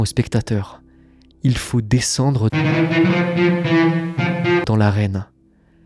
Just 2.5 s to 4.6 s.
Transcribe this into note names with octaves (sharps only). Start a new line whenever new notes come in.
D#3
D#3
E3
E3
F#3
F3
F3
E3
F3
F3